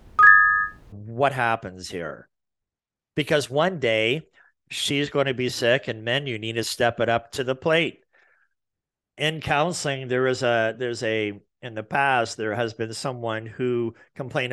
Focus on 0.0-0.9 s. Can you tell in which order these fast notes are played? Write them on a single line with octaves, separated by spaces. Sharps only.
D#6 G#6 A6